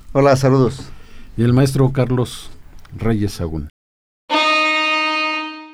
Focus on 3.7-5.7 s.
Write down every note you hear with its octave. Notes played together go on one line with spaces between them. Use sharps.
D#4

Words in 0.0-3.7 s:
Hola, saludos. Y el maestro Carlos Reyes Sagún.